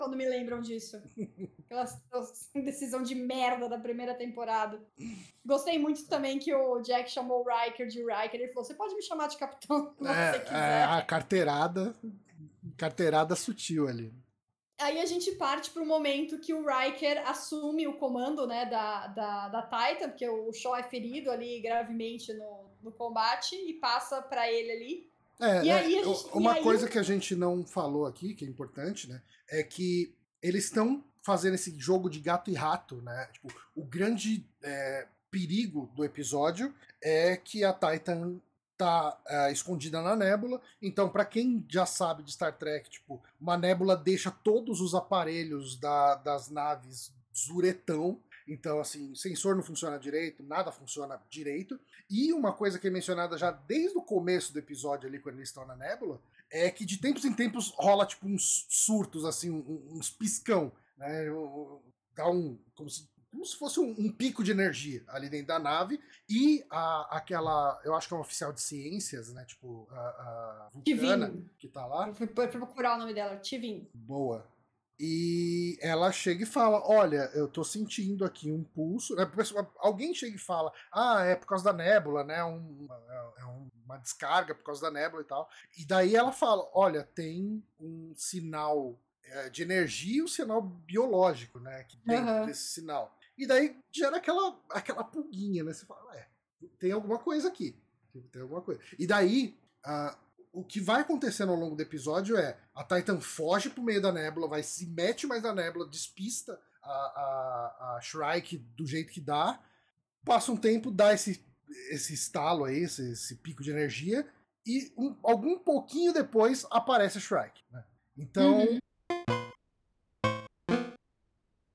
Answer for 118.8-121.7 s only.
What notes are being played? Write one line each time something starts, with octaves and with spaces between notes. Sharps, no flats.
F4
A#2 B4 C6
A2 C5 C#6
F3 A#3 B3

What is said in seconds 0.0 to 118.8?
quando me lembram disso. Aquela decisão de merda da primeira temporada. Gostei muito também que o Jack chamou o Riker de Riker. Ele falou: Você pode me chamar de capitão é. É, a carteirada. Carteirada sutil ali. Aí a gente parte para o momento que o Riker assume o comando né, da, da, da Titan, porque o Shaw é ferido ali gravemente no, no combate e passa para ele ali. É, e é, aí gente, uma aí... coisa que a gente não falou aqui, que é importante, né, é que eles estão fazendo esse jogo de gato e rato, né? Tipo, o grande é, perigo do episódio é que a Titan tá uh, escondida na nébula. Então, para quem já sabe de Star Trek, tipo, uma nébula deixa todos os aparelhos da, das naves zuretão. Então, assim, sensor não funciona direito, nada funciona direito. E uma coisa que é mencionada já desde o começo do episódio ali, quando eles estão na nébula, é que de tempos em tempos rola, tipo, uns surtos, assim, uns piscão, né? Dá um. Como se como se fosse um, um, pico de energia ali dentro da nave e a, aquela, eu acho que é um oficial de ciências, né, tipo a, a Vulcana, que tá lá. Eu fui, fui procurar o nome dela, Tivin. Boa. E ela chega e fala: Olha, eu tô sentindo aqui um pulso. É, alguém chega e fala: Ah, é por causa da nébula, né? Um, é, é uma descarga por causa da nébula e tal. E daí ela fala: Olha, tem um sinal é, de energia e um sinal biológico, né? Que dentro uhum. desse sinal. E daí gera aquela, aquela pulguinha, né? Você fala, ué, tem alguma coisa aqui. Tem alguma coisa. E daí, o que vai acontecendo ao longo do episódio é a Titan foge pro meio da nébula, vai se mete mais na nébula, despista a, a, a Shrike do jeito que dá. Passa um tempo, dá esse, esse estalo aí, esse, esse pico de energia, e um, algum pouquinho depois aparece a Shrike. Né? Então, uhum.